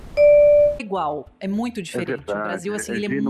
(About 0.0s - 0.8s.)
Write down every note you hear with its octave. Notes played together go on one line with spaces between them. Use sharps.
D5